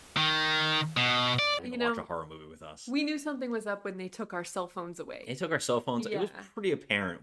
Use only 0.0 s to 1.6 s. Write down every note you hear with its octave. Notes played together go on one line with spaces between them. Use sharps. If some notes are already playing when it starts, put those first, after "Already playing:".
D#3
B2
D5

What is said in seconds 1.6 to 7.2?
going to watch know, a horror movie with us. we knew something was up when they took our cell phones away. they took our cell phones. It was pretty apparent